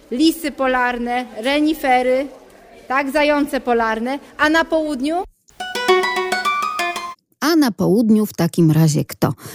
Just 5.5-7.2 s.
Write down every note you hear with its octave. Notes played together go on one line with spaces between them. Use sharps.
F#5
B4
F#4
B5
F#4
F#5
D6
D#6
F4
C6